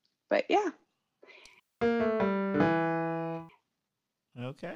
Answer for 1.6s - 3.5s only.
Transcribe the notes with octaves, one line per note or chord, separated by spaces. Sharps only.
A#3
A3
G3
D3
E3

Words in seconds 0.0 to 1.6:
but yeah.